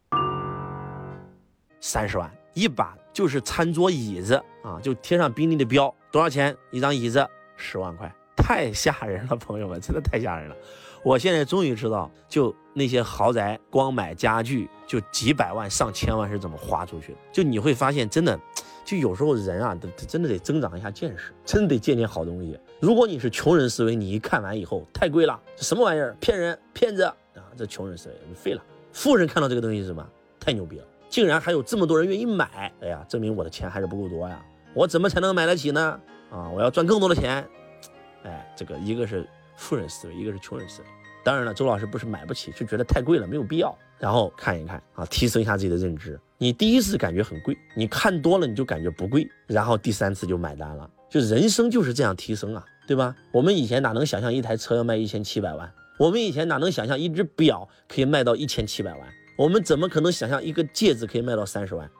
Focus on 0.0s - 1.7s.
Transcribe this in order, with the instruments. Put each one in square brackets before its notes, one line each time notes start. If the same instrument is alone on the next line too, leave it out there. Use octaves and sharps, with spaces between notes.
[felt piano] F#1 D2 [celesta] D6 F7